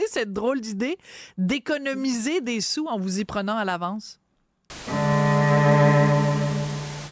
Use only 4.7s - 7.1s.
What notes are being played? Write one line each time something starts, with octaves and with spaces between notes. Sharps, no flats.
D3 G#3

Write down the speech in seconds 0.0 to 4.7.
cette drôle d'idée d'économiser des sous en vous y prenant à l'avance?